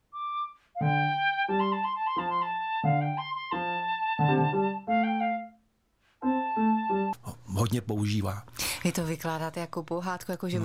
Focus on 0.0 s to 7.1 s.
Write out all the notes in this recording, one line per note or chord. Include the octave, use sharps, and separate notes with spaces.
D6
F5
D3 G5
G3 A5
C6
A5
C6
A5
C6
F3 A5
C6
A5
D3 F5
G5
C6
C6
F3 A5
D3
C3
D3
G3
A3 F5
G5
F5
C4 A5
A3
G3